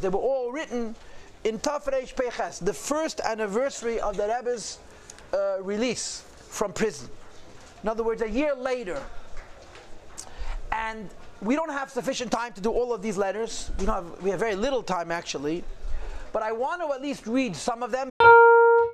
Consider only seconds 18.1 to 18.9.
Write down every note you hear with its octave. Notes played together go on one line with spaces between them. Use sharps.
A#4